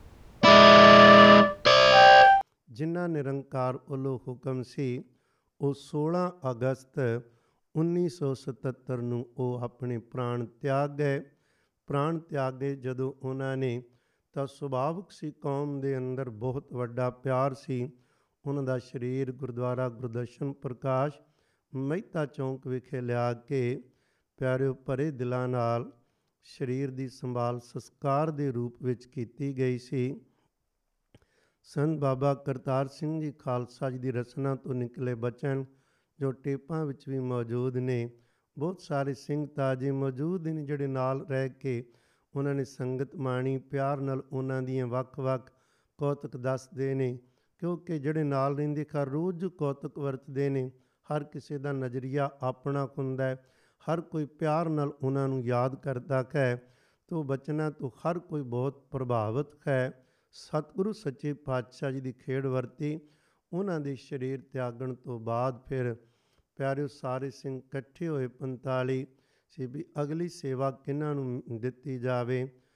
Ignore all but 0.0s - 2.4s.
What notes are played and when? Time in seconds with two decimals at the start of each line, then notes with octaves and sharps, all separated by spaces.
0.44 G#3 E4 D5
1.66 C5 D5
1.94 G5